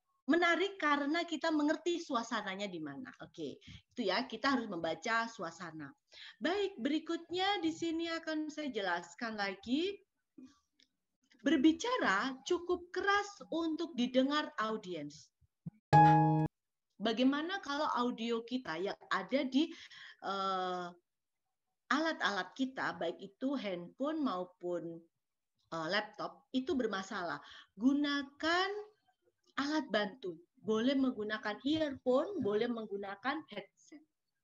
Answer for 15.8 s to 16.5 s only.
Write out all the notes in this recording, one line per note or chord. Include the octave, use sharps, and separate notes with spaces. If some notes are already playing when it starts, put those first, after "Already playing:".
D#3 G#5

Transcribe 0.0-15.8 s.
menarik karena kita mengerti suasananya di mana. Oke, itu ya kita harus membaca suasana. Baik, berikutnya di sini akan saya jelaskan lagi. Berbicara cukup keras untuk didengar audiens.